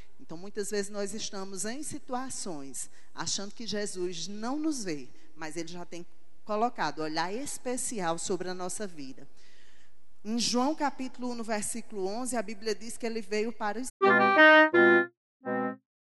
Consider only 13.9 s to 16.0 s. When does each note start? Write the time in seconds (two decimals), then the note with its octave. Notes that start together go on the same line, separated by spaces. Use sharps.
14.01 B2 G#3 C4 G4
14.10 F4
14.19 G4
14.36 D#4
14.72 B2 G#3 C4 F4
15.43 B2 G#3 C4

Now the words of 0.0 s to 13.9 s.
Então, muitas vezes nós estamos em situações achando que Jesus não nos vê, mas ele já tem colocado olhar especial sobre a nossa vida. Em João capítulo 1, no versículo 11, a Bíblia diz que ele veio para os